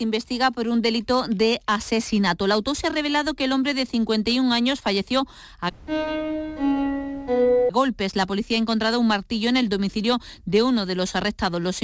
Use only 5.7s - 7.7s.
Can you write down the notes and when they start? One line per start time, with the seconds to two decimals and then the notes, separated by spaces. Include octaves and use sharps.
5.88 D#4
6.57 C#4
7.28 B3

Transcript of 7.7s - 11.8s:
golpes. La policía ha encontrado un martillo en el domicilio de uno de los arrestados. Los